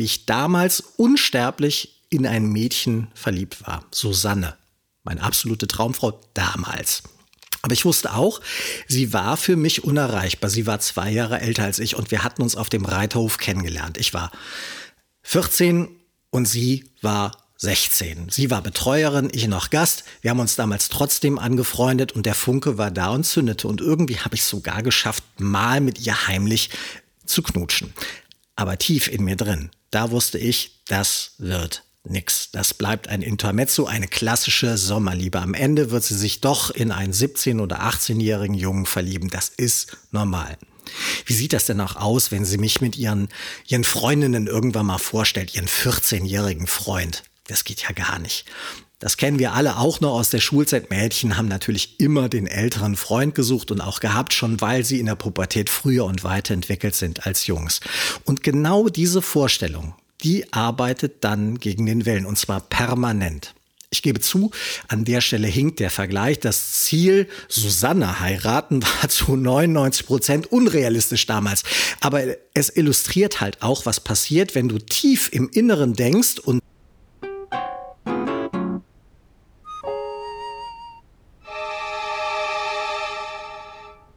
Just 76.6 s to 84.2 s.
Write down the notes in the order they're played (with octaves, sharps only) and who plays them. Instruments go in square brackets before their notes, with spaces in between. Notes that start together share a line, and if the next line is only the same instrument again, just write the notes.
[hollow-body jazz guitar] G4
C5 C#5 F#5 G5
A3 B3 C4 D#4 F4 G#4
C#4 E4 F4 G4 A4 C#5
F#3 A3 C#4 F4
[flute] D#6
[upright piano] G#4 C#5 [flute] A#5
[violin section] G#4 D#5 A5 D6 E6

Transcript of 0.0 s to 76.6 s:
wie ich damals unsterblich in ein Mädchen verliebt war. Susanne. Meine absolute Traumfrau damals. Aber ich wusste auch, sie war für mich unerreichbar. Sie war zwei Jahre älter als ich und wir hatten uns auf dem Reiterhof kennengelernt. Ich war 14 und sie war 16. Sie war Betreuerin, ich noch Gast. Wir haben uns damals trotzdem angefreundet und der Funke war da und zündete. Und irgendwie habe ich es sogar geschafft, mal mit ihr heimlich zu knutschen aber tief in mir drin, da wusste ich, das wird nix. Das bleibt ein Intermezzo, eine klassische Sommerliebe. Am Ende wird sie sich doch in einen 17- oder 18-jährigen Jungen verlieben. Das ist normal. Wie sieht das denn auch aus, wenn sie mich mit ihren, ihren Freundinnen irgendwann mal vorstellt, ihren 14-jährigen Freund? Das geht ja gar nicht. Das kennen wir alle auch noch aus der Schulzeit. Mädchen haben natürlich immer den älteren Freund gesucht und auch gehabt, schon weil sie in der Pubertät früher und weiterentwickelt sind als Jungs. Und genau diese Vorstellung, die arbeitet dann gegen den Willen und zwar permanent. Ich gebe zu, an der Stelle hinkt der Vergleich. Das Ziel, Susanne heiraten, war zu 99 Prozent unrealistisch damals. Aber es illustriert halt auch, was passiert, wenn du tief im Inneren denkst und